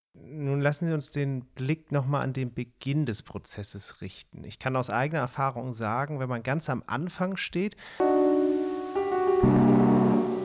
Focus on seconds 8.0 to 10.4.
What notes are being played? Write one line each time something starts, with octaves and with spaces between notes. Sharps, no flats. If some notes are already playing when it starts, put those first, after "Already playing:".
Already playing: D4 D#4 F#4
G4
F#4
G4
C3 G3 A#3 D4 G4
G4
F#4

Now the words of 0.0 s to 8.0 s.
Nun lassen Sie uns den Blick nochmal an den Beginn des Prozesses richten. Ich kann aus eigener Erfahrung sagen, wenn man ganz am Anfang steht,